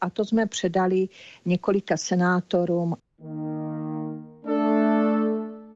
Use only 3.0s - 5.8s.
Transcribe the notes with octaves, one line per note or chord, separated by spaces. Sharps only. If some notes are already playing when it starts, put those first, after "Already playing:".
D#3 A#3
A3 D4 A4